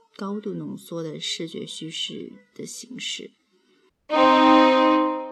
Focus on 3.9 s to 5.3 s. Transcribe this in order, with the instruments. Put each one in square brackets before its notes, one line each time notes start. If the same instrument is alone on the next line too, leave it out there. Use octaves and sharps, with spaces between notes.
[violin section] C4 D#4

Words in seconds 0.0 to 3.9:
高度浓缩的视觉叙事的形式。